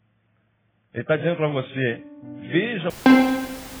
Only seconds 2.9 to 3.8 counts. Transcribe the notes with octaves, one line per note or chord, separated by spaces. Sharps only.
C4